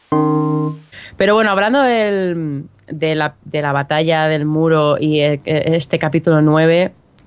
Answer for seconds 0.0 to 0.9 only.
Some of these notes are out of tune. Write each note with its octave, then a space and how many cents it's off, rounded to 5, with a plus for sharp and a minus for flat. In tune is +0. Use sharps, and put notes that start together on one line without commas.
D#3 -25 C#4 +0 C6 +0